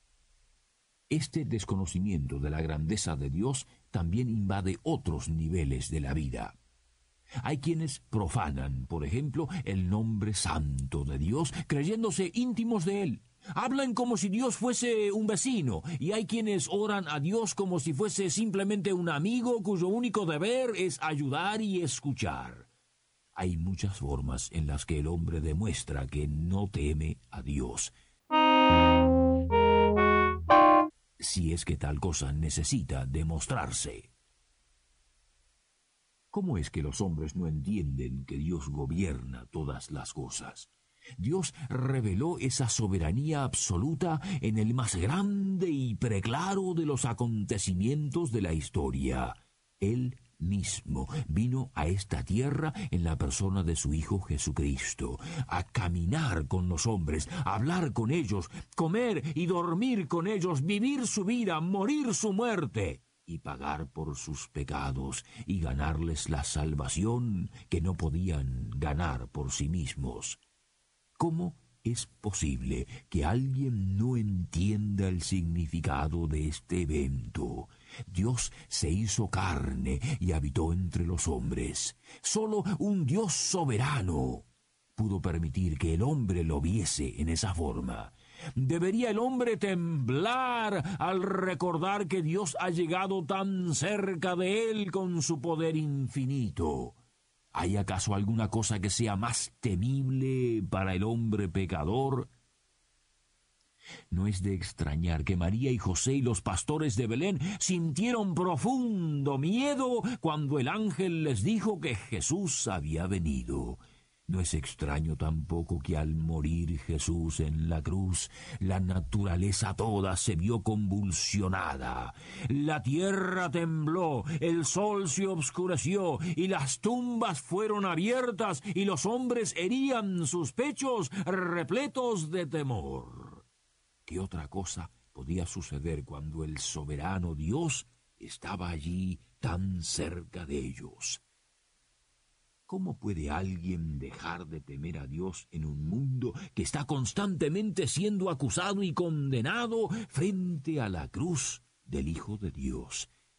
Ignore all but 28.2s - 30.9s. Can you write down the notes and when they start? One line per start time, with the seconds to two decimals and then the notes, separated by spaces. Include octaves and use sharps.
28.32 C4 D#4
28.70 E2
29.52 G#3 A#4
29.97 F#4
30.50 D#4 F4 D5 G5 C#6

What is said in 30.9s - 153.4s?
si es que tal cosa necesita demostrarse. ¿Cómo es que los hombres no entienden que Dios gobierna todas las cosas? Dios reveló esa soberanía absoluta en el más grande y preclaro de los acontecimientos de la historia. Él mismo vino a esta tierra en la persona de su Hijo Jesucristo, a caminar con los hombres, a hablar con ellos, comer y dormir con ellos, vivir su vida, morir su muerte y pagar por sus pecados y ganarles la salvación que no podían ganar por sí mismos. ¿Cómo es posible que alguien no entienda el significado de este evento? Dios se hizo carne y habitó entre los hombres. Solo un Dios soberano pudo permitir que el hombre lo viese en esa forma. ¿Debería el hombre temblar al recordar que Dios ha llegado tan cerca de él con su poder infinito? ¿Hay acaso alguna cosa que sea más temible para el hombre pecador? No es de extrañar que María y José y los pastores de Belén sintieron profundo miedo cuando el ángel les dijo que Jesús había venido. No es extraño tampoco que al morir Jesús en la cruz, la naturaleza toda se vio convulsionada. La tierra tembló, el sol se obscureció, y las tumbas fueron abiertas, y los hombres herían sus pechos repletos de temor. ¿Qué otra cosa podía suceder cuando el soberano Dios estaba allí tan cerca de ellos? ¿Cómo puede alguien dejar de temer a Dios en un mundo que está constantemente siendo acusado y condenado frente a la cruz del Hijo de Dios.